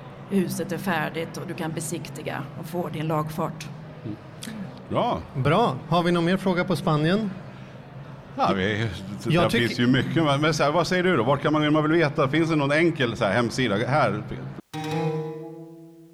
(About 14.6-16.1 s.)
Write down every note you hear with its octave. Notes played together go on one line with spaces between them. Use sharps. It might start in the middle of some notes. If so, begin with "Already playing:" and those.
D#3
D#3
E3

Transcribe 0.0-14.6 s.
huset är färdigt och du kan besiktiga och få din lagfart. Bra. Bra. Har vi någon mer fråga på Spanien? Ja, vi, det Jag finns ju mycket. Men så här, vad säger du då? Vart kan man man vill veta? Finns det någon enkel så här, hemsida? Här,